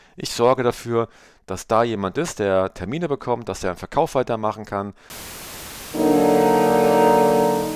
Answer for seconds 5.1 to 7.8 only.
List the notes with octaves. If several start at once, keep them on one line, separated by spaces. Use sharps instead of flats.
D3 F#3 A#3 D4 D#4